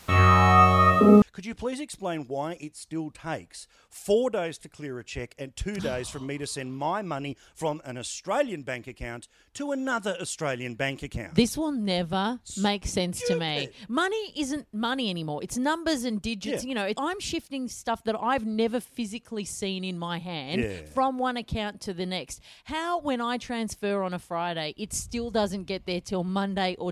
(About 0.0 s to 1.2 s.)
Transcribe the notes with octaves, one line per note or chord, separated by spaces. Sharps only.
F#2 D#5 C#6 D#6 E6
G#3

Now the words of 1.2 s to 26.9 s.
could you please explain why it still takes four days to clear a check and two days for me to send my money from an Australian bank account to another Australian bank account? This will never make sense to me. Money isn't money anymore. It's numbers and digits. Yeah. You know, it- I'm shifting stuff that I've never physically seen in my hand Yeah. from one account to the next. How, when I transfer on a Friday, it still doesn't get there till Monday or